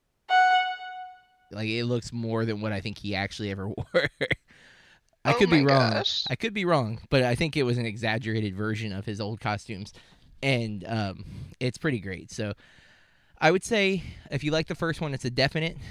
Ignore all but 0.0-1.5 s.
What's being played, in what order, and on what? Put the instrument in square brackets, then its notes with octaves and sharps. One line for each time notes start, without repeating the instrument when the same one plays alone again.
[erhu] F#5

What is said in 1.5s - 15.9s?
Like it looks more than what I think he actually ever wore. I Oh could be wrong. gosh. I could be wrong, but I think it was an exaggerated version of his old costumes, and um, it's pretty great. So, I would say if you like the first one, it's a definite.